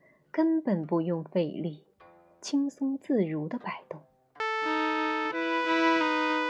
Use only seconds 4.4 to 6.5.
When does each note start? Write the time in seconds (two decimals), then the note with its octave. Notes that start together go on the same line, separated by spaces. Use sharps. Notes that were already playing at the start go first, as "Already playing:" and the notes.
Already playing: A4
4.64 D#4
5.32 E4 B4
5.67 E4
6.01 D#4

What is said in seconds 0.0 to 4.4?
根本不用费力。轻松自如的摆动，